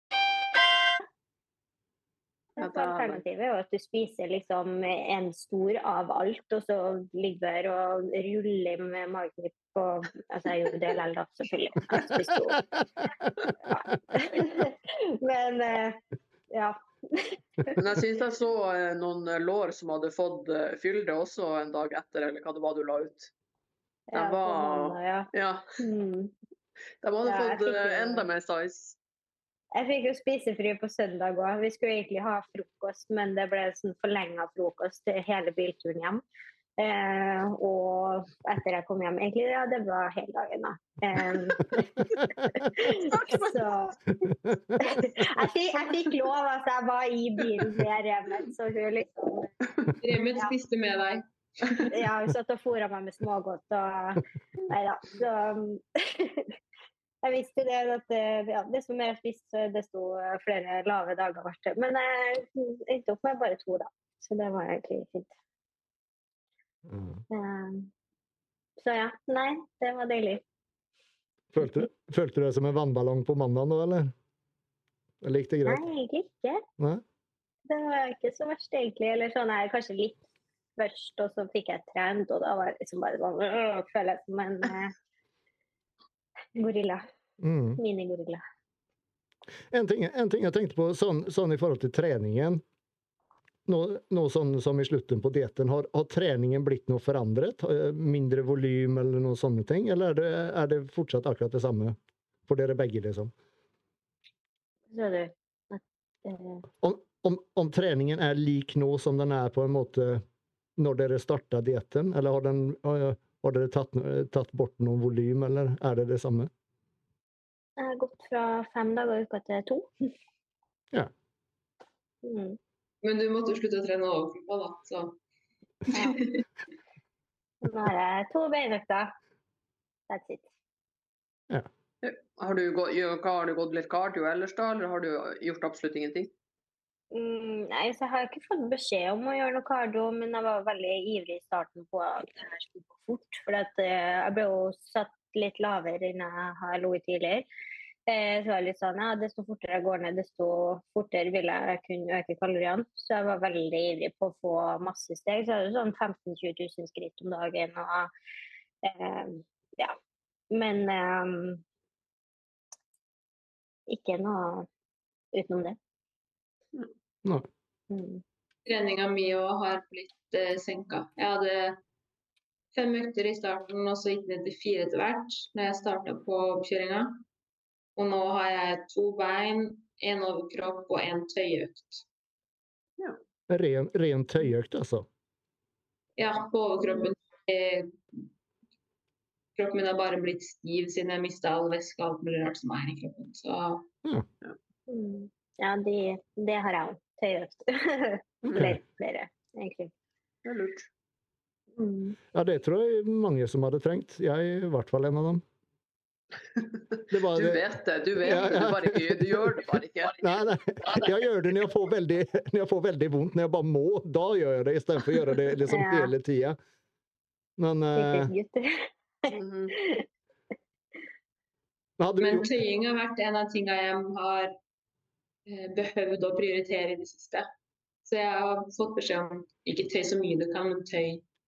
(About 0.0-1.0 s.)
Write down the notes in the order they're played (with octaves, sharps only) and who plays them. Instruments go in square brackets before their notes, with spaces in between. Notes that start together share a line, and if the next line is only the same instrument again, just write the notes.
[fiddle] G5
[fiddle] F5 C6 [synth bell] G6 B6 C7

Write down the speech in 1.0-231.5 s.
Ja, Så da- Alternativet er at du spiser liksom en stor av alt, og så ligger og ruller med magen på Altså, jeg gjorde det likevel, da, selvfølgelig. Jeg. Men eh, ja. Men jeg syns jeg så eh, noen eh, lår som hadde fått fylde også en dag etter, eller hva det var du la ut. ja, på var- ja. Ja, Mm. de hadde fått enda mer size. Jeg fikk jo spisefri på søndag òg. Vi skulle egentlig ha frokost, men det ble sånn forlenga frokost hele bilturen hjem. Eh, og etter jeg kom hjem Egentlig, ja, det var hele dagen, da. Eh, så jeg fikk, jeg fikk lov, altså. Jeg var i bilen med Remen, så hun liksom Remet spiste med deg. Ja, hun satt og fôra meg med smågodt og Nei da. Så jeg visste det at det, ja, desto mer jeg spiste, desto flere lave dager ble det. Men jeg endte opp med bare to, da. Så det var egentlig fint. Mm. Eh, Så ja. Nei, det var deilig. Følte, du- følte du deg som en vannballong på mandag nå, eller? Eller gikk det Nei, egentlig ikke. Nei? Det var ikke så verst, egentlig. Eller sånn her, kanskje litt først, og så fikk jeg trent, og da var det liksom bare sånn øh, Føler jeg som en eh, gorilla. Mm. Minigorilla. En, ting, en ting jeg tenkte på sånn, sånn i forhold til treningen. Nå, nå sånn som i slutten på dietten, har, har treningen blitt noe forandret? Eh, Mindre volym eller noen sånne ting? Eller er det, er det fortsatt akkurat det samme for dere begge, liksom? Så det, at, uh... Om, om, om treningen er lik nå som den er på en måte når dere starta dietten, eller har, den, har, har dere tatt, tatt bort noen volym, eller er det det samme? Jeg har gått fra fem dager i uka til to. Ja. Mm. Men du måtte slutte å trene overkropp òg, da. Så Nå har jeg to beinøkter. That's it. Har du, gått, har du gått litt cardio ellers da, eller har du gjort absolutt ingenting? Mm, nei, så jeg har ikke fått beskjed om å gjøre noe cardio, men jeg var veldig ivrig i starten på at det her skulle gå fort. For at, eh, jeg ble jo satt litt lavere enn jeg har ligget tidligere. Eh, så var det litt sånn, ja, Desto fortere jeg går ned, desto fortere vil jeg kunne øke kaloriene. Så jeg var veldig ivrig på å få masse steg. Så jeg hadde sånn 15 000-20 000 skritt om dagen. og eh, ja. Men eh, ikke noe utenom det. Nei. Mm. treninga mi òg har blitt eh, senka. Jeg hadde fem økter i starten, og så gikk det ned til fire etter hvert når jeg starta på oppkjøringa. Og nå har jeg to bein, én overkropp og én tøyøkt. Ren, ren tøyøkt, altså? Ja, på overkroppen. Eh, kroppen min har bare blitt stiv siden jeg mista all væske og alt mulig rart som er i kroppen. Så Mm. Ja, det, det har jeg òg. Tøyøkt. flere, flere, egentlig. Det er lurt. Mm. Ja, det tror jeg mange som hadde trengt. Jeg i hvert fall en av dem. Det var, Du vet det, du vet Ja, ja. Du, bare ikke, du gjør det bare ikke. Nei, nei. Jeg gjør det når jeg, får veldig, når jeg får veldig vondt. Når jeg bare må, da gjør jeg det, istedenfor å gjøre det liksom Ja. hele tida. Men du Men tøying har vært en av tingene jeg har behøvd å prioritere i det siste. Så jeg har fått beskjed om ikke tøy så mye du kan, men tøy.